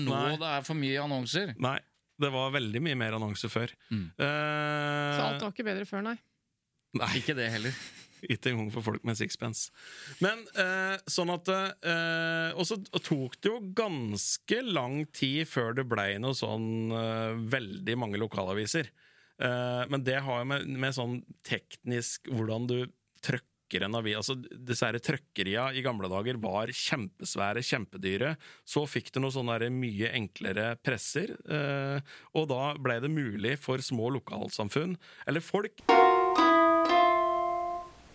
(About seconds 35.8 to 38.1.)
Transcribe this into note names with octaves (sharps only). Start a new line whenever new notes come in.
F4 F#4 A#4
E4 D#6
F4 E5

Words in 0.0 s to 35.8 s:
nå Nei. det er for mye annonser. Nei, det var veldig mye mer annonser før. Mm. Eh, Så alt var ikke bedre før, nei. Nei, Ikke det heller. ikke engang for folk med sixpence. Men eh, sånn at eh, Og så tok det jo ganske lang tid før det blei noe sånn eh, veldig mange lokalaviser. Eh, men det har jo med, med sånn teknisk hvordan du trykker en avis Altså, disse her trøkkeria i gamle dager var kjempesvære, kjempedyre. Så fikk du noen sånne mye enklere presser, eh, og da ble det mulig for små lokalsamfunn, eller folk